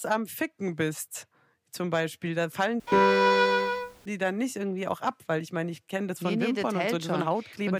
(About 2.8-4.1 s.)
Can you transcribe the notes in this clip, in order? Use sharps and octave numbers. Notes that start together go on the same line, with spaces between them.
G3 B4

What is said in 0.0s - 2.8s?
am Ficken bist, zum Beispiel, da fallen